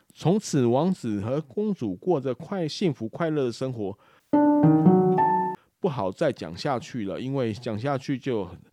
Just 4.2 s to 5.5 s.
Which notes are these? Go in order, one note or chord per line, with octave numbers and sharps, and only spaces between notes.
D4
D#3
F#3
A5